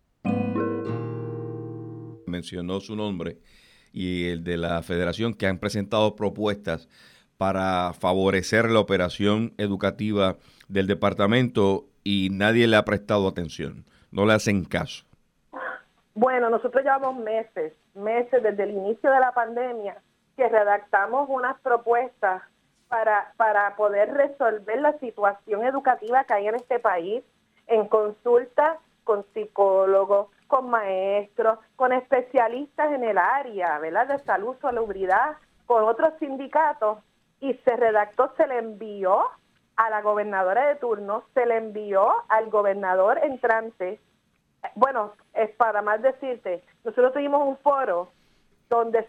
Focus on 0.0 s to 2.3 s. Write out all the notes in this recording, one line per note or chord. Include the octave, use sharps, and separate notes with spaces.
G#2 F#3 A3 B3 D#7
E4 G#4 A#4
A#2 D#3 G4